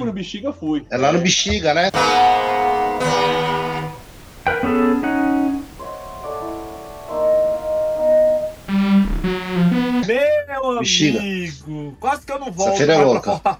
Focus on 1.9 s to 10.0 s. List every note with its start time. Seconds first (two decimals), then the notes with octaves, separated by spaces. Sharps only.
1.94 G#2 A#3 B3
3.00 D#2 B3
4.47 A#4 B4 G5
4.63 B3 C#4 G#4 A4
5.03 C#4 D#4 F#5
5.79 C5 C#5 E5 F#5
6.22 A4 C#5 D5 F#5
6.42 E4
7.08 A#3 D#4 C5 E5
7.51 D#5 F5
7.96 B3 D#4
8.68 G3
9.05 D1
9.24 F#3
9.56 F3
9.71 B3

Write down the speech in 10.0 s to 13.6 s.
Meu Bexiga. amigo, quase que eu não volto feira é louca.